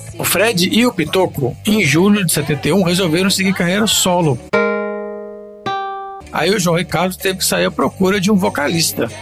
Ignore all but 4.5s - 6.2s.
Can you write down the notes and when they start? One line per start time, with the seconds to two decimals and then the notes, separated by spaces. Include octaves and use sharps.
4.53 G#3 A#4
5.66 G4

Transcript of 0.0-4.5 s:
O Fred e o Pitoco, em julho de 71, resolveram seguir carreira solo.